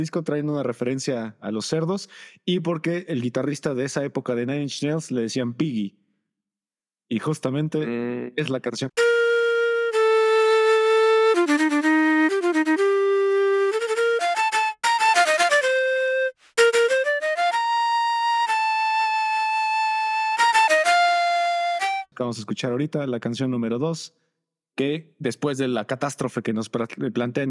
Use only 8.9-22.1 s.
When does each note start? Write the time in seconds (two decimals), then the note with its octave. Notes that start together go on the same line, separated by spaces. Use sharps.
8.97 A#4
9.93 A4
11.35 F4
11.47 D4
11.58 D#4
11.70 D4
11.83 D#4
12.30 G4
12.42 F4
12.54 D#4
12.66 D#4
12.77 G4
13.73 A4
13.80 A#4
13.88 A4
13.96 A#4
14.20 F5
14.36 A5
14.52 A5
14.84 A#5
15.00 A5
15.15 F5
15.27 D#5
15.39 F5
15.51 D5
15.62 C5
16.58 A#4
16.73 A#4
16.89 C5
17.05 D5
17.21 D#5
17.37 F5
17.53 A#5
18.48 A5
20.38 A#5
20.54 A5
20.69 D#5
20.85 F5
21.80 G5